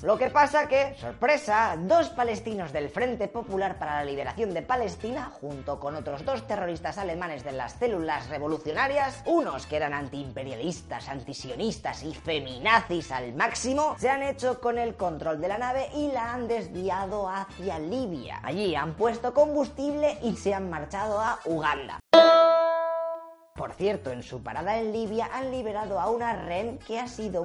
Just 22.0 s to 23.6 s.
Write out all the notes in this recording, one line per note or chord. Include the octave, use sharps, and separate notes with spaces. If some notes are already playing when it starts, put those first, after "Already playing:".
E4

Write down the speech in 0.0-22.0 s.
Lo que pasa que, sorpresa, dos palestinos del Frente Popular para la Liberación de Palestina, junto con otros dos terroristas alemanes de las células revolucionarias, unos que eran antiimperialistas, antisionistas y feminazis al máximo, se han hecho con el control de la nave y la han desviado hacia Libia. Allí han puesto combustible y se han marchado a Uganda.